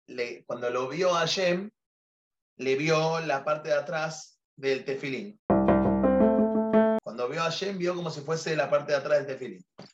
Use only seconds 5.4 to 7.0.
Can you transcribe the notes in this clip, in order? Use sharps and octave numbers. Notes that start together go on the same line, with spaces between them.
C2
C2
C2
C4
A3
A3
A3
A3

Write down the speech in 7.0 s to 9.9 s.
Cuando vio a Hashem, vio como si fuese la parte de atrás del tefilín.